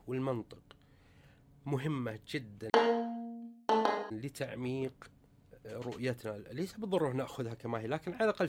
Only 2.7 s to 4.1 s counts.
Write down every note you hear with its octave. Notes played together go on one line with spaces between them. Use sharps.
A#3
A3
G#3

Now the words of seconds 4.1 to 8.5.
لتعميق رؤيتنا. ليس بالضرورة نأخذها كما هي لكن على الأقل